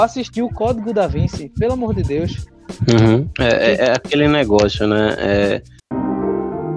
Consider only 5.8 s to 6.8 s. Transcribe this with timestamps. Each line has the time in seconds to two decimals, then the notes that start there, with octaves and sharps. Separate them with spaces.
5.91 C2 C3 G3 C4 D#4
6.11 G4
6.21 F4 A4
6.51 D#3 F4 A4